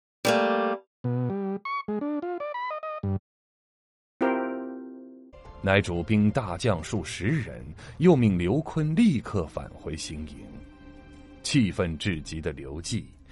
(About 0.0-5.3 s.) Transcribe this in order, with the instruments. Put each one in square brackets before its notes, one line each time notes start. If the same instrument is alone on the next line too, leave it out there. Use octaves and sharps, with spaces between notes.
[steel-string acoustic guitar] G3 A3 A#3
[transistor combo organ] B2
G3
C#6
G#3
D4
F4
D5
B5
D#5
D#5
G2
[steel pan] C4 E4 F4 G4 A#4 C5